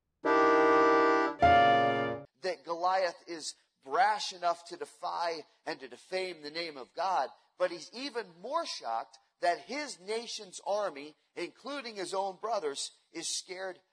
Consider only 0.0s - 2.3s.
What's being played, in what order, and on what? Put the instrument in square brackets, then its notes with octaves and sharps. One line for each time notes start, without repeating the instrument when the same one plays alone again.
[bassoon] D#3 [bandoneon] D4 E4 G4
[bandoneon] A#2 [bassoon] C#3 [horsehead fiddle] D5 [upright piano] F5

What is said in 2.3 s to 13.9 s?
that Goliath is brash enough to defy and to defame the name of God, but he's even more shocked that his nation's army, including his own brothers, is scared